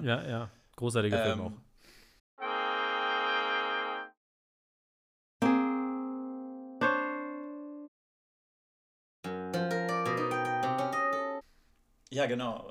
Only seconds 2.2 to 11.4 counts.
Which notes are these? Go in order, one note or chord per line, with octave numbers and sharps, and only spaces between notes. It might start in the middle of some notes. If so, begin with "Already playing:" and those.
A#3 C4 D#4 G#4 G5
A#3 C4 G#4
D4 C5 C#5
F#2
F3
A#4
D5
B2
D#4
G5
G5
C3
C#4
D#5
A4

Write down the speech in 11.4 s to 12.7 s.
Ja, genau.